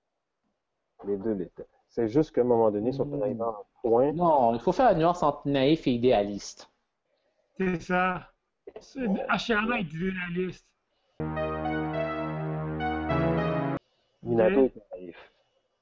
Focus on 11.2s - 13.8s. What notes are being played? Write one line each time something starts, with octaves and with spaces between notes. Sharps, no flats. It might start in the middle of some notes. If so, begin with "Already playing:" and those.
Already playing: D#2 D#3
D#5
F#5
D#2 D#3 E5
F#5
D#2 C#3 E3 E5
D#5